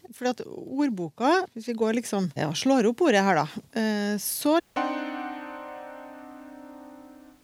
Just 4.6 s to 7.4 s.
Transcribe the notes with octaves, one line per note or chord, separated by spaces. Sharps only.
C4 D4 D#4 F#5 G5 C6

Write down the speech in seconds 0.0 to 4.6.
Fordi at ordboka, hvis vi går liksom, ja, slår opp ordet her, da, eh, så